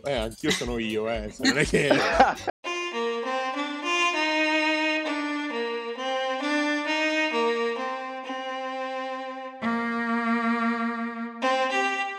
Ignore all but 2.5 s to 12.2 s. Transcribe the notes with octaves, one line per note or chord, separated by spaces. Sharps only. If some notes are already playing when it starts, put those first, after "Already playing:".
F4
A#3
C4
D4
F4
D#4
D4
A#3
C4
D4
D#4
A#3
C4
C4
A#3
C4
G4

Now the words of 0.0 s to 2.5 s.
Eh anch'io sono io eh. Non è che